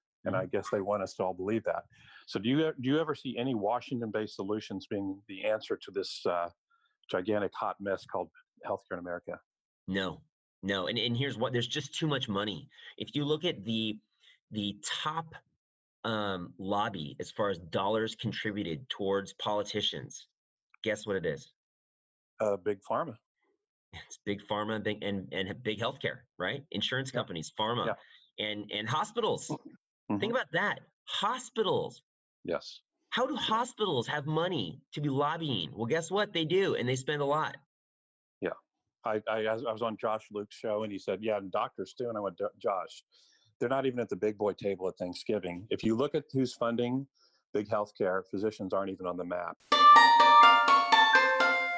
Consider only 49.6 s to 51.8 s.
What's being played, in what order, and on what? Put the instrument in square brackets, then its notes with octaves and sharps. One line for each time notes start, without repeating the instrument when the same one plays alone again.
[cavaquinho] D5
A#5
D5
F5
C#6
A5
C5
F5